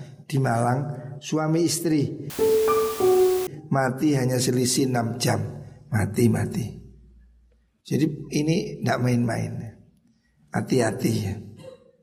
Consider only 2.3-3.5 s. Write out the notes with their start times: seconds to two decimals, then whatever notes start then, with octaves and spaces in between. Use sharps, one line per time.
2.39 A4
2.68 D6
3.00 F#4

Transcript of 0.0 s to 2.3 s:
di Malang, suami istri